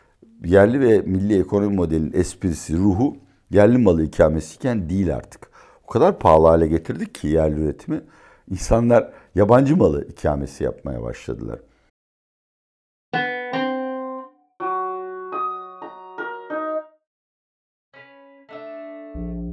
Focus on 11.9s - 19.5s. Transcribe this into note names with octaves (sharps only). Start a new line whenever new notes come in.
B3
C4
F#3
D#6
A#5
A#4
D#4
C#4 B4
A3 D4 E5
A#1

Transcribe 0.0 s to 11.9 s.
yerli ve milli ekonomi modelinin esprisi, ruhu yerli malı ikamesiyken değil artık. O kadar pahalı hale getirdik ki yerli üretimi. İnsanlar yabancı malı ikamesi yapmaya başladılar.